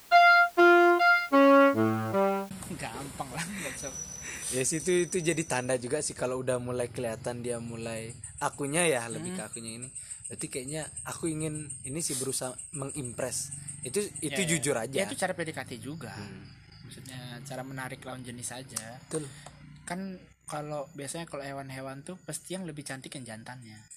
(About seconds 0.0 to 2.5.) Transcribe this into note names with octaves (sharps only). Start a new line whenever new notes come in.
F5
F4
F5
C#4
A2
G3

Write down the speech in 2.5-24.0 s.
gampang lah bisa ya yes, itu itu jadi tanda juga sih kalau udah mulai kelihatan dia mulai akunya ya lebih ke akunya ini berarti kayaknya aku ingin ini sih berusaha mengimpress. Itu itu Ya, ya. jujur aja. Ya itu cara PDKT juga. Hmm. maksudnya cara menarik lawan jenis aja. Betul. Kan kalau biasanya kalau hewan-hewan tuh pasti yang lebih cantik yang jantannya.